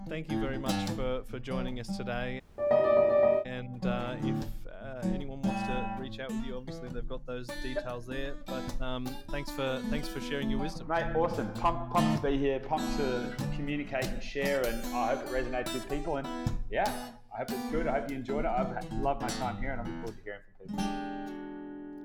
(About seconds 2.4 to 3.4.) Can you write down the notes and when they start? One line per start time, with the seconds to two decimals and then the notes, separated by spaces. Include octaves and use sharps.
2.58 D5
2.71 D#5
2.84 D5
2.97 D#5
3.10 D5
3.23 D#5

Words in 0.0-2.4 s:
Thank you very much for, for joining us today.